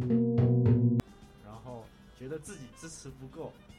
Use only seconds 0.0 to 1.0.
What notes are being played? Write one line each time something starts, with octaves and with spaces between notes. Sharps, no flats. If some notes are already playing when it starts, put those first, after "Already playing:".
Already playing: B2
A#3
B2
A#2